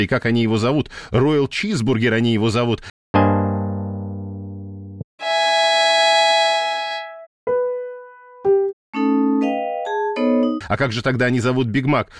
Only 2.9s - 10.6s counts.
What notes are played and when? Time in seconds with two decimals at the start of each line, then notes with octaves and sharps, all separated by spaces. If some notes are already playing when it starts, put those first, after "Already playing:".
3.14 G2 A#3 D4 C5 D#5 G#5
5.23 E5 G#5
7.47 B4
8.45 G4
8.94 A3 C#4 D#4 A4
9.41 B4 D#5 F5 G5
9.85 G#4 A5
10.16 B3 D#4 A4 C5 C#5 D#5
10.43 D#4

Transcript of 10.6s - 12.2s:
А как же тогда они зовут Биг Мак?